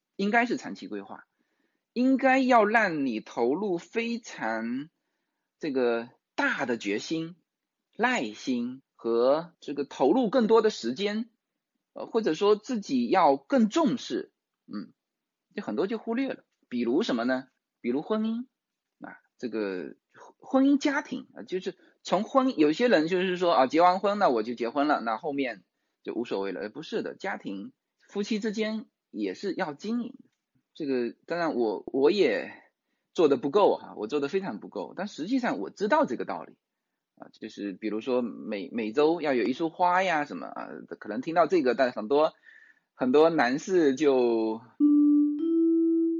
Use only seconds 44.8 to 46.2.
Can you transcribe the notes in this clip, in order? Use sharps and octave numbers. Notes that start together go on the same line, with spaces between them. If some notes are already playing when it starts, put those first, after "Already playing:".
Already playing: D4
E4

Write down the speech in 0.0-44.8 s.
应该是长期规划，应该要让你投入非常这个大的决心、耐心和这个投入更多的时间，呃，或者说自己要更重视，嗯，就很多就忽略了，比如什么呢？比如婚姻啊，这个。婚姻家庭啊，就是从婚，有些人就是说啊，结完婚那我就结婚了，那后面就无所谓了。不是的，家庭夫妻之间也是要经营的。这个当然我我也做的不够哈，我做的非常不够。但实际上我知道这个道理啊，就是比如说每每周要有一束花呀什么啊，可能听到这个，但很多很多男士就